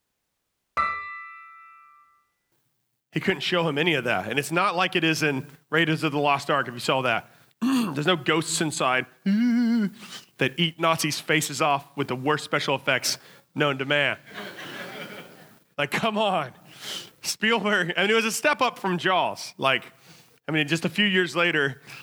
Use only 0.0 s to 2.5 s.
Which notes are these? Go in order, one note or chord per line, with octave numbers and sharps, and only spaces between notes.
D6 E6 B6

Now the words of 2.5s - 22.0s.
He couldn't show him any of that. And it's not like it is in Raiders of the Lost Ark, if you saw that. There's no ghosts inside that eat Nazis' faces off with the worst special effects known to man. like, come on. Spielberg, I mean, it was a step up from Jaws. Like, I mean, just a few years later,